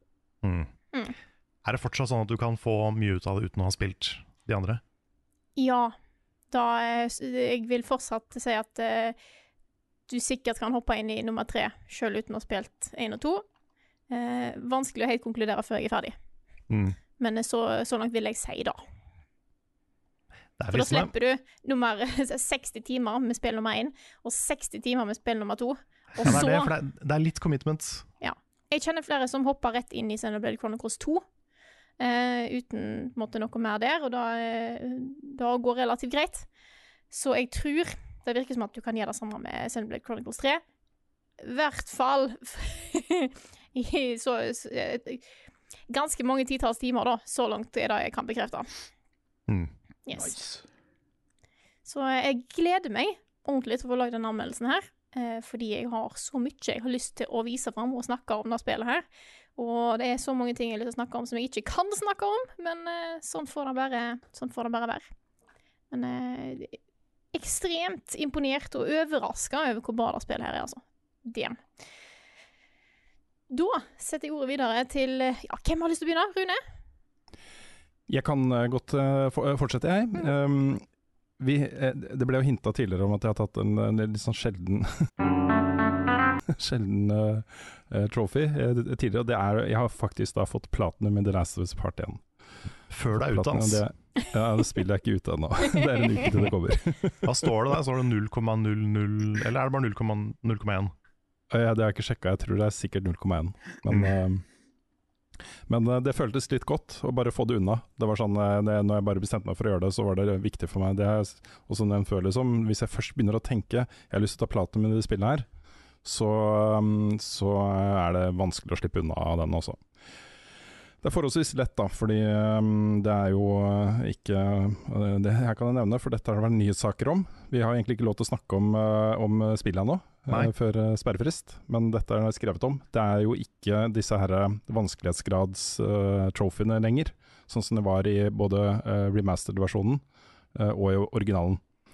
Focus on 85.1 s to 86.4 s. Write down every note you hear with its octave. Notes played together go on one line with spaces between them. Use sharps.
F#2 D3 G3
A3
A3
B3
C4